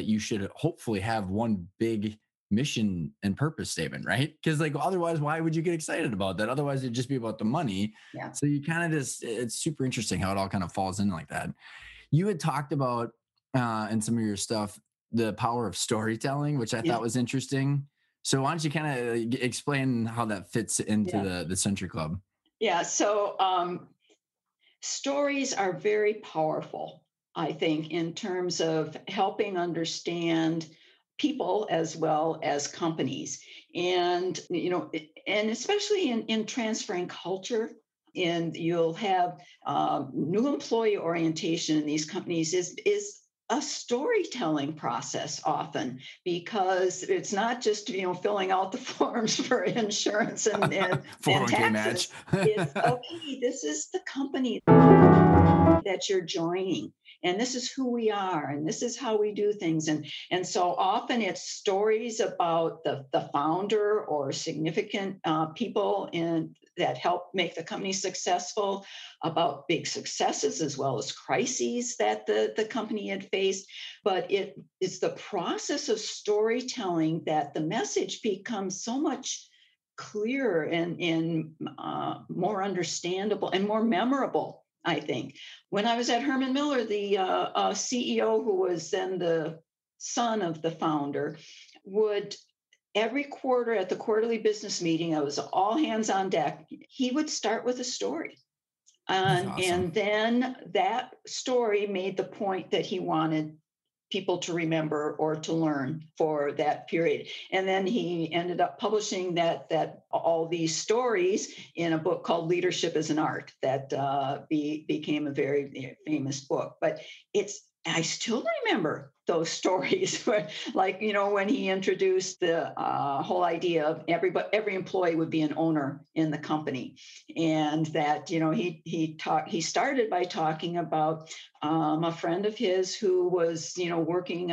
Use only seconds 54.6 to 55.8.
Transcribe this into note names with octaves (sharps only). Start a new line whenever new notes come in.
E2 C3 E3 A4
A4
G4
G2 E3 F#4
F#2 E3
E4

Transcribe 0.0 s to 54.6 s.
that, you should hopefully have one big mission and purpose statement, right? Because like otherwise, why would you get excited about that? Otherwise, it'd just be about the money. Yeah. So you kind of just it's super interesting how it all kind of falls in like that. You had talked about uh in some of your stuff the power of storytelling, which I yeah. thought was interesting. So why don't you kind of explain how that fits into yeah. the the Century Club? Yeah. So um, stories are very powerful. I think in terms of helping understand people as well as companies and you know and especially in, in transferring culture and you'll have um, new employee orientation in these companies is is a storytelling process often because it's not just you know filling out the forms for insurance and, and, and taxes. it's okay this is the company